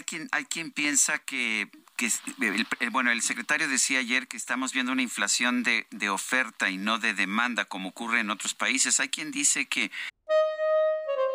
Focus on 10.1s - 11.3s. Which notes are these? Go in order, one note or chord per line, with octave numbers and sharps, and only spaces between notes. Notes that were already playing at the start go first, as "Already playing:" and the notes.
D#5
D#5
C#5
C5